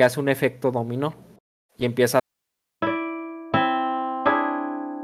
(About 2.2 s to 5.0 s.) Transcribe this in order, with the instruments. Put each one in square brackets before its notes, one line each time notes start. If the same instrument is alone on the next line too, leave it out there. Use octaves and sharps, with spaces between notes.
[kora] E4 D5
[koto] C4 [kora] E4
[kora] D4 E4 G#4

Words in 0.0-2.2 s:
hace un efecto dominó y empieza a